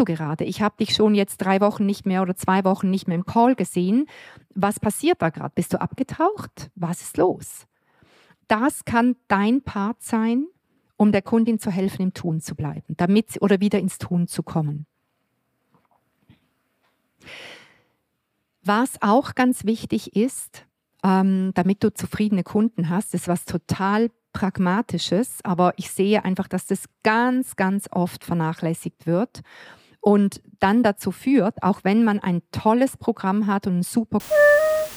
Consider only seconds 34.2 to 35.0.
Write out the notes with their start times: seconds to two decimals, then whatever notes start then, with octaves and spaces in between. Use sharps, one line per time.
34.30 D#5
34.35 D5
34.58 D#5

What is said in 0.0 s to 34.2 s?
du gerade? Ich habe dich schon jetzt drei Wochen nicht mehr oder zwei Wochen nicht mehr im Call gesehen. Was passiert da gerade? Bist du abgetaucht? Was ist los? Das kann dein Part sein, um der Kundin zu helfen, im Tun zu bleiben, damit sie, oder wieder ins Tun zu kommen. Was auch ganz wichtig ist, ähm, damit du zufriedene Kunden hast, ist was total pragmatisches, aber ich sehe einfach, dass das ganz, ganz oft vernachlässigt wird und dann dazu führt, auch wenn man ein tolles Programm hat und ein super